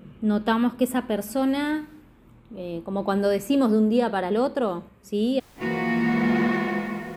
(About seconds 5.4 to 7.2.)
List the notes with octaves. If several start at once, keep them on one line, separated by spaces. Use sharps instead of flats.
E3 F3 G#3 A#3 F4 F#4